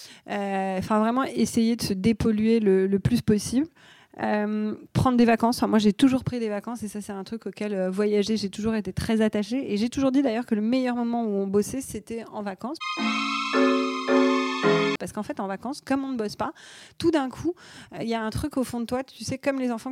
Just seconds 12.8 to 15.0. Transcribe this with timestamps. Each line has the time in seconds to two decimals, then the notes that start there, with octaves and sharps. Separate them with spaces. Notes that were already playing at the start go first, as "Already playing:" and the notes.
Already playing: C6 D#6
12.97 A3 C#4 E4 C#6 E6
13.52 C4 F#4 A4 C#5 C6 D#6
14.08 C4 F#4 A4 C#5 A5 C#6
14.63 E3 G#3 C#4 E4 G#4